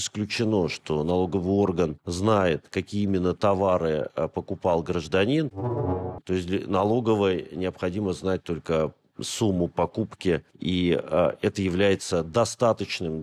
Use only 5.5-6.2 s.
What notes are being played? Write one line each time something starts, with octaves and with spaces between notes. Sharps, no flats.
G2
B2
A#2
D3
F#2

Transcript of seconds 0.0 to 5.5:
исключено, что налоговый орган знает, какие именно товары э, покупал гражданин.